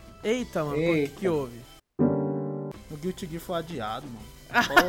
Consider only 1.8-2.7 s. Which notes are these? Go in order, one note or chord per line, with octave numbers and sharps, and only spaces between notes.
D3 G3 A#3 C#4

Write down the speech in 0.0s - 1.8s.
Eita, mano, o que, que houve?